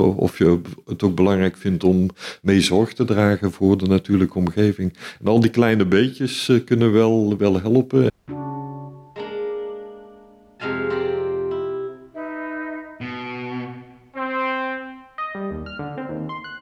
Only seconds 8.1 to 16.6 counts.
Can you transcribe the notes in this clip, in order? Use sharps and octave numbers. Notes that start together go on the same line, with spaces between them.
C#3 D4 F#4
G#3 A#3 D4
F2 C3 G#3 F5 G#5 A5
C4 F4 G4 A#4 D5
E4
D#4 B4 E5
B2
C4
D#5
G3
D#2
F6
D3
C4
D#2
C6
F#6